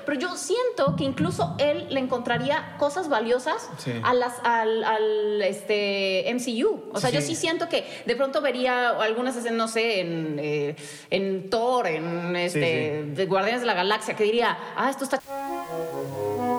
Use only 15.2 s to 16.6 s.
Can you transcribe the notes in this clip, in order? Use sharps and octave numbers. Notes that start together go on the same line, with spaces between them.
C#4
F4
E3
C#3
G#2
B3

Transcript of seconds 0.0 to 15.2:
Pero yo siento que incluso él le encontraría cosas valiosas Sí. a las, al, al, este, MCU. O sea, Sí, yo sí. siento que de pronto vería algunas escenas, no sé, en, eh, en Thor, en este, Sí, de Guardianes de la Galaxia, que diría, ah, esto está